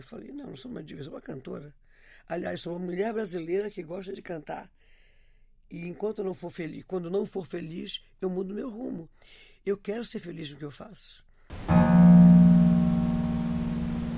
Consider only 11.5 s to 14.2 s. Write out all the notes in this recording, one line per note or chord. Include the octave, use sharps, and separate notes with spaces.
D#2 F3 D#6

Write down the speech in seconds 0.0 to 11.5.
Eu falei, não, não sou uma diva, sou uma cantora. Aliás, sou uma mulher brasileira que gosta de cantar. E enquanto eu não for feliz, quando não for feliz, eu mudo meu rumo. Eu quero ser feliz no que eu faço.